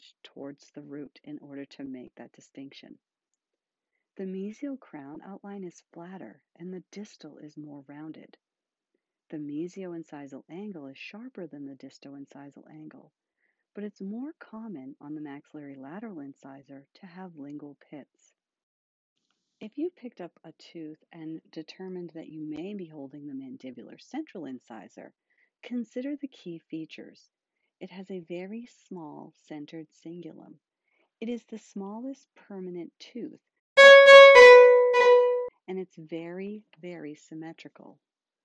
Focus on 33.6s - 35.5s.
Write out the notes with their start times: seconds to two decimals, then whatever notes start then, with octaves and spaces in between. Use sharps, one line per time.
33.77 C#5
34.07 C#5
34.35 B4
34.94 B4